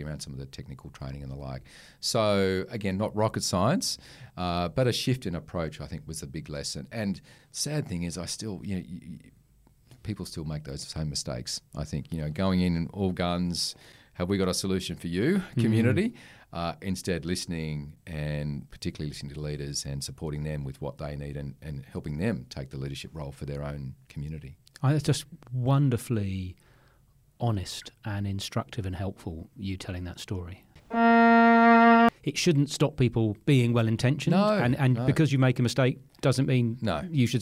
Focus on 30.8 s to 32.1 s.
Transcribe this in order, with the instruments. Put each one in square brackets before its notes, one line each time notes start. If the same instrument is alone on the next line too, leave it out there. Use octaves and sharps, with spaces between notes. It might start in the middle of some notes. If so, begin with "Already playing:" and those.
[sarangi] A#3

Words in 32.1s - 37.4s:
It shouldn't stop people being well intentioned. No, and, and no. because you make a mistake doesn't mean No. you should